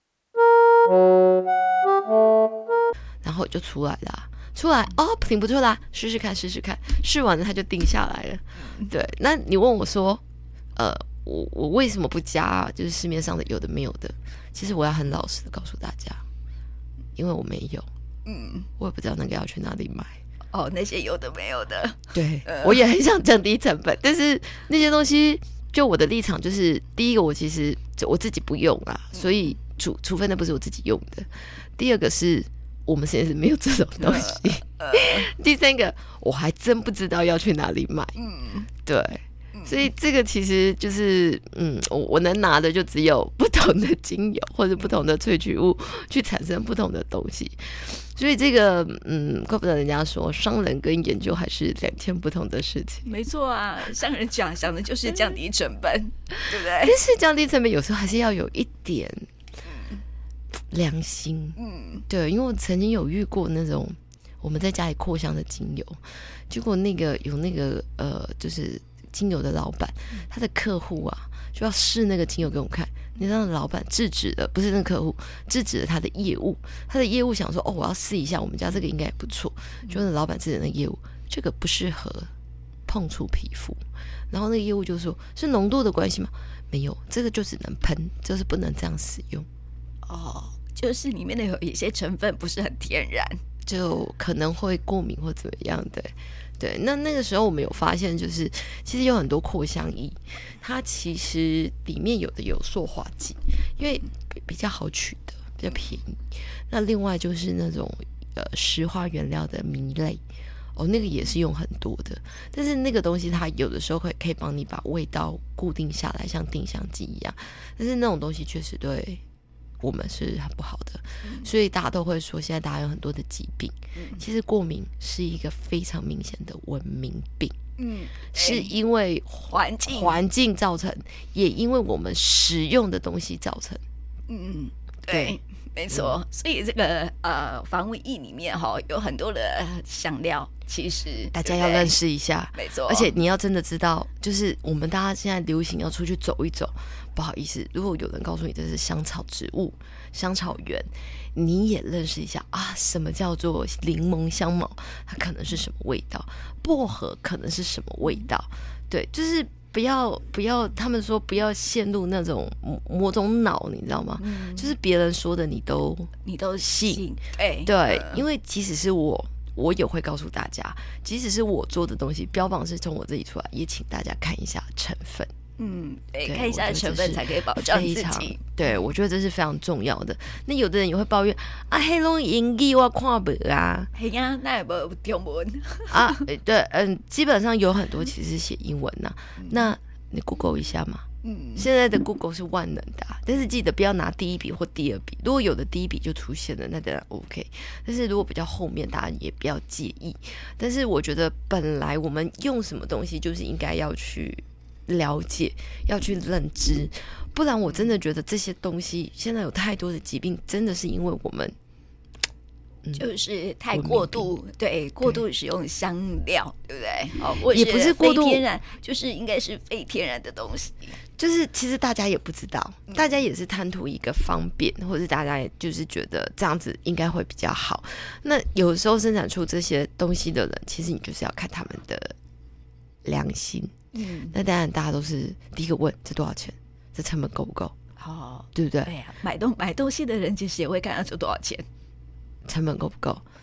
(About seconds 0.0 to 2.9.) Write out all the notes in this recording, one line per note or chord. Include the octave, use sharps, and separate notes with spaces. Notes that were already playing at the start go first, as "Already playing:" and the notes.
A#4
F#3
F#5
G4
A3
A#4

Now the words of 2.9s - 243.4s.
然后就出来了，出来哦，挺不错啦，试试看，试试看，试完了他就定下来了。对，那你问我说，呃，我我为什么不加？就是市面上的有的没有的，其实我要很老实的告诉大家，因为我没有，嗯，我也不知道那个要去哪里买。哦，那些有的没有的，对，呃、我也很想降低成本，但是那些东西，就我的立场就是，第一个我其实就我自己不用啊，所以除除非那不是我自己用的，第二个是。我们现在是没有这种东西。第三个，我还真不知道要去哪里买。嗯，对，所以这个其实就是，嗯，我我能拿的就只有不同的精油或者不同的萃取物去产生不同的东西。所以这个，嗯，怪不得人家说商人跟研究还是两件不同的事情。没错啊，商人讲想的就是降低成本，对不对？但是降低成本有时候还是要有一点。良心，嗯，对，因为我曾经有遇过那种我们在家里扩香的精油，结果那个有那个呃，就是精油的老板，他的客户啊就要试那个精油给我们看。你知道，老板制止了，不是那个客户制止了他的业务，他的业务想说，哦，我要试一下，我们家这个应该也不错。就是老板制止的业务，这个不适合碰触皮肤。然后那个业务就说，是浓度的关系吗？没有，这个就只能喷，就是不能这样使用。哦，就是里面的有一些成分不是很天然，就可能会过敏或怎么样的。对，那那个时候我们有发现，就是其实有很多扩香仪，它其实里面有的有塑化剂，因为比较好取得，比较便宜。那另外就是那种呃石化原料的醚类，哦，那个也是用很多的。但是那个东西它有的时候会可以帮你把味道固定下来，像定香剂一样。但是那种东西确实对。我们是很不好的，嗯、所以大家都会说，现在大家有很多的疾病。嗯、其实过敏是一个非常明显的文明病。嗯，是因为环境环境造成，也因为我们使用的东西造成。嗯嗯，对。对没错，所以这个呃防蚊液里面哈有很多的香料，其实大家要认识一下。没错，而且你要真的知道，就是我们大家现在流行要出去走一走。不好意思，如果有人告诉你这是香草植物、香草园，你也认识一下啊。什么叫做柠檬香茅？它可能是什么味道？薄荷可能是什么味道？对，就是。不要不要，他们说不要陷入那种某种脑，你知道吗？嗯、就是别人说的你都你都信，哎，对，嗯、因为即使是我，我也会告诉大家，即使是我做的东西，标榜是从我这里出来，也请大家看一下成分。嗯，对，看一下成分才可以保障自己。对，我觉得这是非常重要的。那有的人也会抱怨啊，黑龙英语我看不啊，嘿呀，那也不中文啊。对，嗯，基本上有很多其实是写英文呐、啊。嗯、那 你 Google 一下嘛。嗯，现在的 Google 是万能的、啊，但是记得不要拿第一笔或第二笔。如果有的第一笔就出现了，那当然 OK。但是如果比较后面，大家也不要介意。但是我觉得本来我们用什么东西，就是应该要去。了解，要去认知，不然我真的觉得这些东西现在有太多的疾病，真的是因为我们、嗯、就是太过度，对，过度使用香料，对，不对？哦，也不是过度天然，就是应该是非天然的东西。就是其实大家也不知道，大家也是贪图一个方便，或者大家也就是觉得这样子应该会比较好。那有时候生产出这些东西的人，其实你就是要看他们的良心。嗯，那当然，大家都是第一个问这多少钱，这成本够不够？哦，对不对？对呀、啊，买东买东西的人其实也会看到这多少钱，成本够不够？